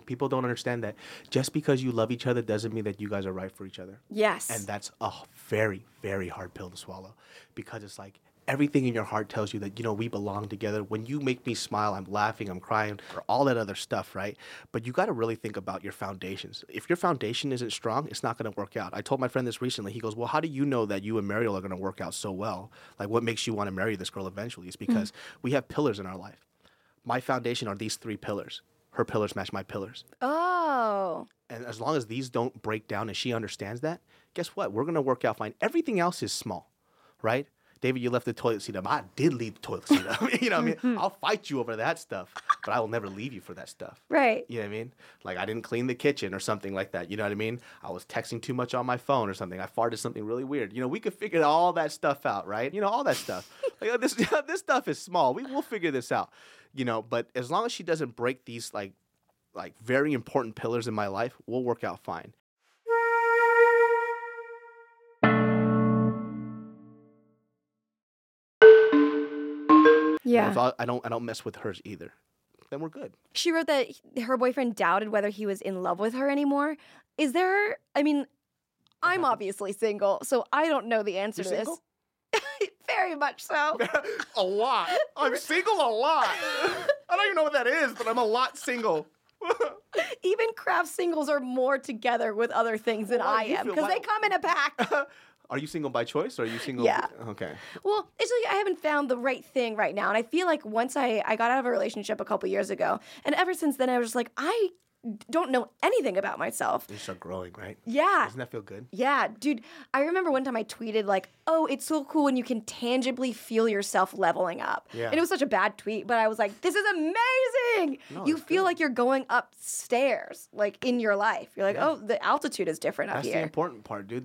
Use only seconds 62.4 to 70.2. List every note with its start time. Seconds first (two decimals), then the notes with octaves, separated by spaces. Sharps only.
62.87 A#4
65.23 B1 A3 D4
68.62 A4
68.93 D4
69.69 D#4
69.85 A#4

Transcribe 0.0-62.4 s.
People don't understand that. Just because you love each other doesn't mean that you guys are right for each other. Yes. And that's a very, very hard pill to swallow because it's like everything in your heart tells you that, you know, we belong together. When you make me smile, I'm laughing, I'm crying, or all that other stuff, right? But you got to really think about your foundations. If your foundation isn't strong, it's not going to work out. I told my friend this recently. He goes, Well, how do you know that you and Mariel are going to work out so well? Like, what makes you want to marry this girl eventually? It's hmm. because we have pillars in our life. My foundation are these three pillars. Her pillars match my pillars. oh. And as long as these don't break down and she understands that, guess what? We're gonna work out fine. Everything else is small, right? David, you left the toilet seat up. I did leave the toilet seat up. you know what I mean? Mm-hmm. I'll fight you over that stuff, but I will never leave you for that stuff. Right. You know what I mean? Like I didn't clean the kitchen or something like that. You know what I mean? I was texting too much on my phone or something. I farted something really weird. You know, we could figure all that stuff out, right? You know, all that stuff. like this, this stuff is small. We will figure this out. You know, but as long as she doesn't break these like like very important pillars in my life, we'll work out fine.